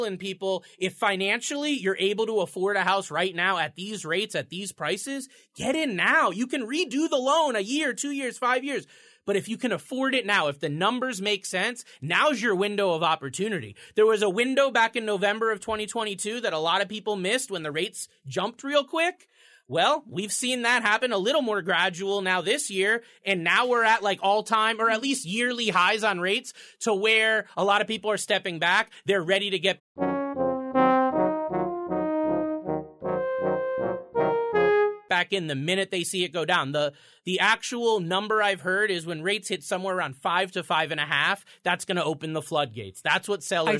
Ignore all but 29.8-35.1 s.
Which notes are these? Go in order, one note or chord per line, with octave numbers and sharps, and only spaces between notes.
F2 D#3 F#3 C#4
F2 C#3 F3 C4
D#2 D#3 F#3 C4
D#2 C#3 F#3 D#4
D#2 D#3 F#3 F4
F2 D#3 F#3 D#4
C#2 C3 F3
D#2 D#3 F#3
G#1 F#2 D#3 F#3 C5
F#2 D#3 F#3
C2 A#2 F#3
C2 C3 D#3 F#3 A#4
F2 C#3 F3 G#4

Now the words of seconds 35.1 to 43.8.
back in the minute they see it go down. The, the actual number I've heard is when rates hit somewhere around five to five and a half, that's going to open the floodgates. That's what sellers